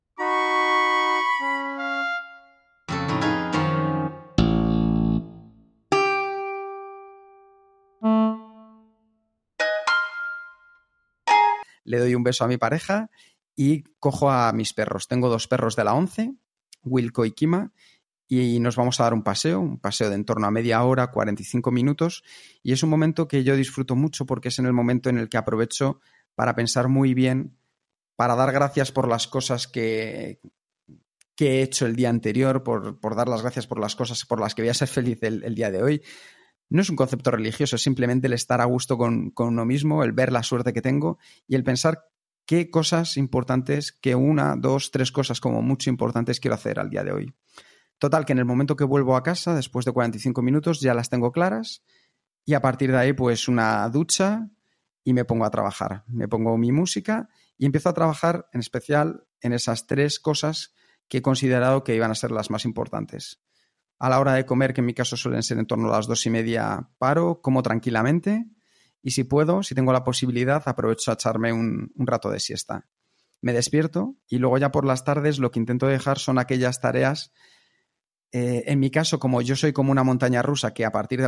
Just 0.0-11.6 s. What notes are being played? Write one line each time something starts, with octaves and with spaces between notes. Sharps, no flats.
D#4 F#4 B5 C#6
C#4
F5
F2 C#3 A4
F2 A2 D#4
D#4 G#4 B4 F5 G#5
F#2 D#3 F3 C#4 A#5 C6
A1
G4
A3
D#5 G#5 F#6
C6 F6
G#4 G#5 A#5